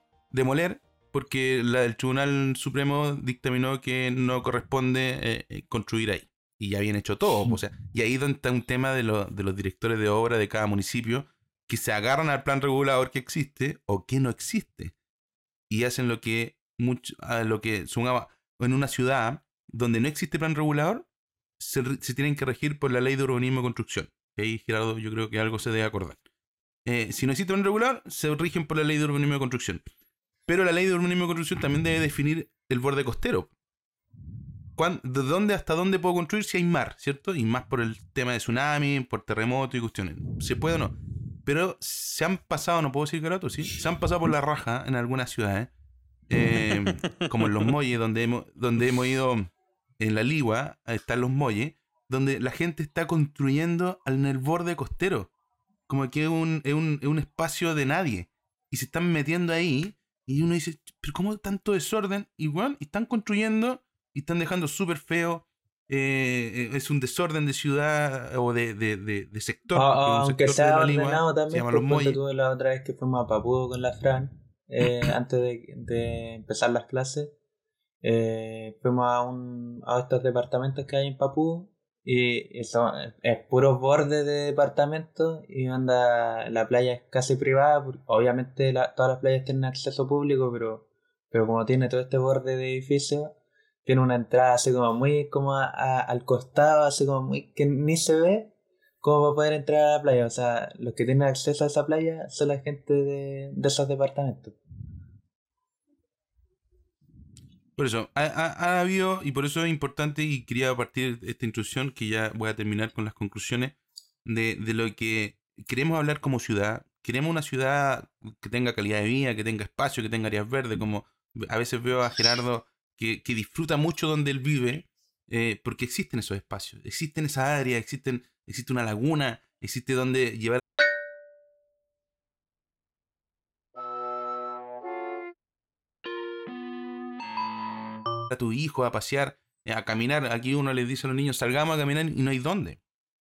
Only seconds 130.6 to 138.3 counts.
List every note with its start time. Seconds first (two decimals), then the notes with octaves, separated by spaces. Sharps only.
130.79 D5 F#6 G6 A#6 C#7
133.76 B2 E6
134.81 C#4 F4 F#4 A4
136.06 F4 A#4
136.48 B3
137.20 A2 A5 A#5
137.37 B5
138.06 A#2 D6